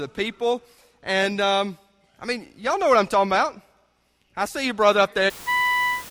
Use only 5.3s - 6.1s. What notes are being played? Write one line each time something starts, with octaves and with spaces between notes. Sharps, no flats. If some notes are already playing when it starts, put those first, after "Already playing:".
B5